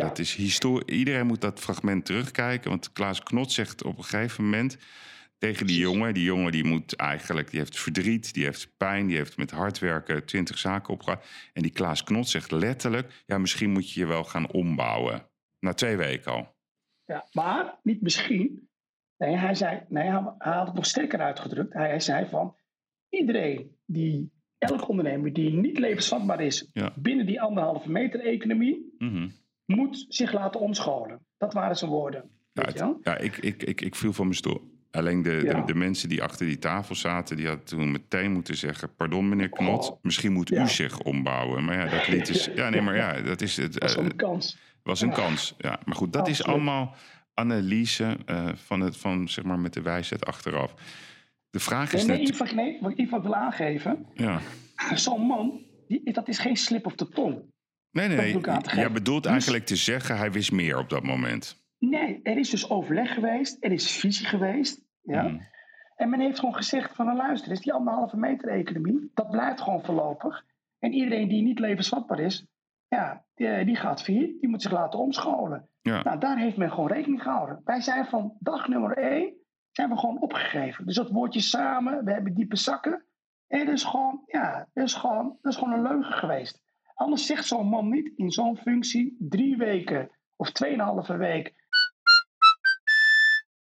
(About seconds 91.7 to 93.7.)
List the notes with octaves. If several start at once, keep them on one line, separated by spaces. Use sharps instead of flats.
F#6
F6
E6
G6
A6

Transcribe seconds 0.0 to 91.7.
dat is historie. Iedereen moet dat fragment terugkijken. Want Klaas Knot zegt op een gegeven moment tegen die jongen... die jongen die moet eigenlijk, die heeft verdriet, die heeft pijn... die heeft met hard werken twintig zaken opgehaald. En die Klaas Knot zegt letterlijk... ja, misschien moet je je wel gaan ombouwen. Na twee weken al. Ja, maar niet misschien. Nee, hij, zei, nee, hij, had het nog sterker uitgedrukt. Hij, hij zei van iedereen die, elk ondernemer die niet levensvatbaar is Ja. binnen die anderhalve meter economie, Mhm. moet zich laten omscholen. Dat waren zijn woorden. Ja, het- ja ik, ik, ik, ik viel van mijn stoel. Alleen de, Ja. de, de mensen die achter die tafel zaten, die hadden toen meteen moeten zeggen: Pardon, meneer Knot, Oh. misschien moet Ja. u zich ombouwen. Maar ja, dat liet is. Ja, nee, maar ja, dat is het. Wel eh, een kans. was een kans. Ja, maar goed, dat is allemaal analyse eh, van, het, van zeg maar met de wijsheid achteraf. De vraag Nee, is nee, net. Yves, nee, wat ik Yves wil aangeven. Ja. Zo'n man, die, dat is geen slip of de tong. Nee, nee, nee. Jij bedoelt Dus- eigenlijk te zeggen, hij wist meer op dat moment. Nee, er is dus overleg geweest. Er is visie geweest. Ja? Hmm. En men heeft gewoon gezegd van nou, luister eens, die anderhalve meter economie, dat blijft gewoon voorlopig. En iedereen die niet levensvatbaar is, ja, die, die gaat failliet. Die moet zich laten omscholen. Ja. Nou, daar heeft men gewoon rekening gehouden. Wij zijn van dag nummer één, zijn we gewoon opgegeven. Dus dat woordje samen, we hebben diepe zakken. En dat is gewoon, ja, dat is gewoon, dat is gewoon een leugen geweest. Anders zegt zo'n man niet in zo'n functie drie weken of tweeënhalve week